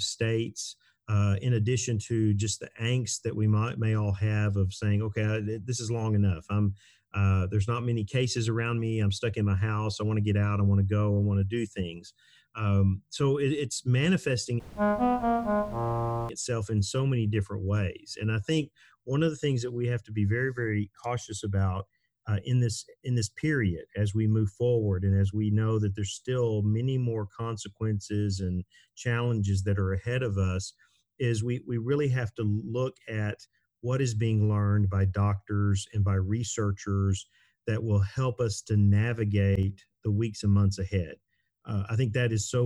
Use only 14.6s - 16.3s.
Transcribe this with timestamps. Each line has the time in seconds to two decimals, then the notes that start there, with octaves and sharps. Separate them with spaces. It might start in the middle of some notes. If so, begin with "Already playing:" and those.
14.78 G#3
15.00 B3
15.22 A#3
15.45 G#3
15.67 A#2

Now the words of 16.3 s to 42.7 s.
itself in so many different ways. And I think one of the things that we have to be very, very cautious about uh, in this in this period as we move forward, and as we know that there's still many more consequences and challenges that are ahead of us is we, we really have to look at what is being learned by doctors and by researchers that will help us to navigate the weeks and months ahead. Uh, I think that is so